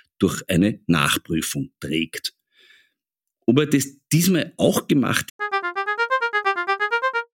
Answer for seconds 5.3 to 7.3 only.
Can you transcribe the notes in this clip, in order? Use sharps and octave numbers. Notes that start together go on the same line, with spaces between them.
G#4
G4
F4
G4
G#4
A#4
C5
A#4
G#4
G4
F4
G4
G#4
A#4
C5
A#4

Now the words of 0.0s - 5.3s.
durch eine Nachprüfung trägt. Ob er das diesmal auch gemacht